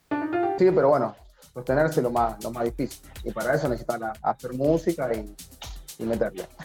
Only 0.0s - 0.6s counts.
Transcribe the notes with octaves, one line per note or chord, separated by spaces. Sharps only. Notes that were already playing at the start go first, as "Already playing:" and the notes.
D4
D#4
F4
G4